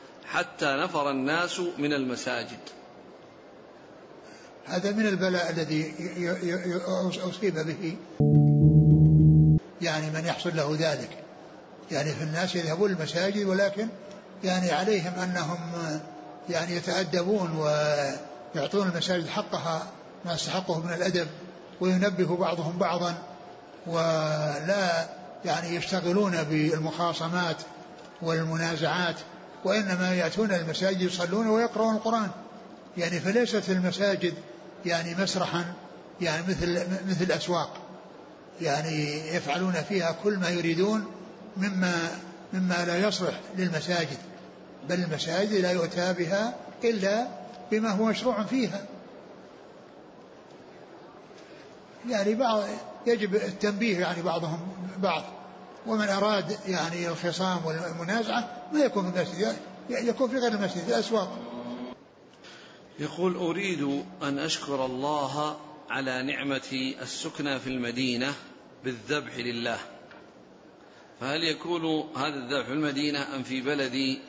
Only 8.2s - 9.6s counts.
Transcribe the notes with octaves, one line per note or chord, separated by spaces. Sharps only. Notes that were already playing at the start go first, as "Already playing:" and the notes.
Already playing: D3 A3
D3
D#2
D#2
D#2